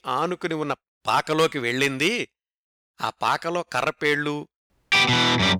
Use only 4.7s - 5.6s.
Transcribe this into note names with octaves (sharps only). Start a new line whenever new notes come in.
B3 G4
B2 E3
F#2 G3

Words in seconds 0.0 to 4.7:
ఆనుకుని ఉన్న పాకలోకి వెళ్ళింది. ఆ పాకలో కర్రపేళ్ళు